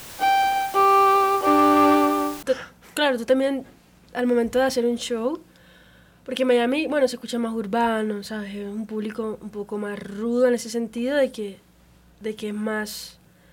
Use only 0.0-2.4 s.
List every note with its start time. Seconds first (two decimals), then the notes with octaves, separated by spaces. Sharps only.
0.20 G5
0.75 G4
1.43 D4 G4